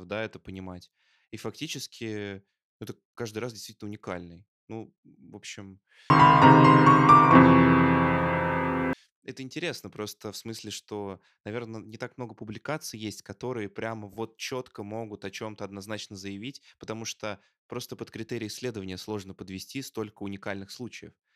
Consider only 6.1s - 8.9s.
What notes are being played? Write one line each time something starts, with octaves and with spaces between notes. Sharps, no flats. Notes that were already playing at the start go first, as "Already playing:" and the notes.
Already playing: C#2 C3 D#3 C6 C#6
B5
C#2 C3 D#3 A#5
C6
C#6
D6
F2 C3 E3 C#6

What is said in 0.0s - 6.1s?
да, это понимать. И фактически это каждый раз действительно уникальный. Ну, в общем,